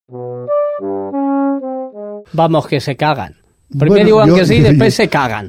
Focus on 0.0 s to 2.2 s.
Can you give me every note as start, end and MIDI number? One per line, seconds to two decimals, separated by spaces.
0.11 0.46 47
0.48 0.76 74
0.80 1.09 43
1.12 1.55 61
1.61 1.87 60
1.94 2.17 56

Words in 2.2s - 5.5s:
Vamos, que se cagan. Primer Bueno, diuen jo- que sí, jo- després se caguen.